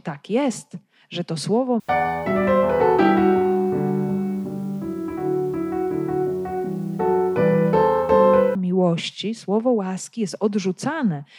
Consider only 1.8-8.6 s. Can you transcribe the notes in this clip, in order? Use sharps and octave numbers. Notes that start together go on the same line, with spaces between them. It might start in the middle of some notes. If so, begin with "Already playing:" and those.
E2 D5 F#5
B2 G3 E5
D5
C5 E5
E2
B4
F#4 A4
B2 G3 E4 G4
F#4
G2
D3 G3
G2
D3 G3
F#2 E4
E4
D3 F#3 F#4
F#2 E4
F#4
D3 F#3 E4
F#4
F#2
F#4
E3 G3
F#2 F#4 A4
E3 G3 B4 D5
E2 A4 C5
B2 G3 A4 C5
B4